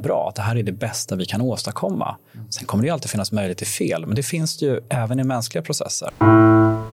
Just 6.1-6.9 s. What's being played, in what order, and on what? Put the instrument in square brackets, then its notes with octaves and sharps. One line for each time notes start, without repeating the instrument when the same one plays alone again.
[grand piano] A2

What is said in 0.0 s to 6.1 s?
bra, att det här är det bästa vi kan åstadkomma. Sen kommer det alltid finnas möjlighet till fel, men det finns det ju även i mänskliga processer.